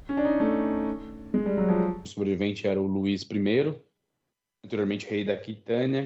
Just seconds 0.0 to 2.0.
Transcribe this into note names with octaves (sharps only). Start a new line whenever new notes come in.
C#4
D4
D#4
A3
G#3
G3
F#3
F3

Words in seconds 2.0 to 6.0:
sobrevivente era o Luís I, anteriormente rei da Aquitânia,